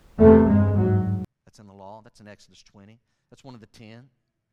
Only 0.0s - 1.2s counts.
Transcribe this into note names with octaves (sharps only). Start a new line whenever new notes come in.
E2 C3 A3
G2 G#3
G#2 F#3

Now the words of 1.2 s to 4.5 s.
That's in the law. That's in Exodus 20. That's one of the ten.